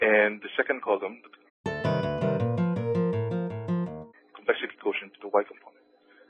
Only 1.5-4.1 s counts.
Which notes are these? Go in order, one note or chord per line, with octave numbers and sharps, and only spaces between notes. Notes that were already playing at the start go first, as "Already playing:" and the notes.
D2 A4
C3 D#3 G3 B4
D2
C3 D#3 G3
A#2
F3
A#2 A#4
F3
A2
F3
A2
F3
D#2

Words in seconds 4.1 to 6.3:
complexity quotient, to the Y component.